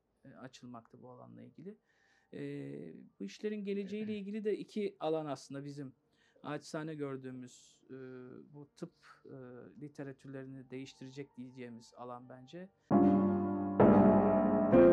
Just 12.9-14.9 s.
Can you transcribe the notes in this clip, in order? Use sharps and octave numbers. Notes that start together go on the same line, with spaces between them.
G2 G3 C#4 F4
A#1 G#2 G3
F3 C4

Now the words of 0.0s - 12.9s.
e, açılmakta bu alanla ilgili. E, bu işlerin geleceğiyle ilgili de iki alan aslında bizim açsane gördüğümüz e, bu tıp e, literatürlerini değiştirecek diyeceğimiz alan bence.